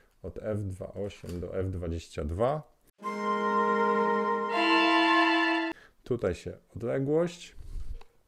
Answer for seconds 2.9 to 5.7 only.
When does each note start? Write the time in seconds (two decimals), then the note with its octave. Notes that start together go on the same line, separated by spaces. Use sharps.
3.04 G#3 A#4 C6
4.52 E4 F5 A5 C6